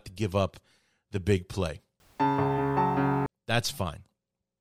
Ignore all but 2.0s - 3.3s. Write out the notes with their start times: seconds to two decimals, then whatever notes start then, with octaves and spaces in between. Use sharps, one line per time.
2.20 C#3 A5
2.38 C#2
2.58 C#3
2.77 F#3 A5
2.97 C#3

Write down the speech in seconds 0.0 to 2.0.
to give up the big play.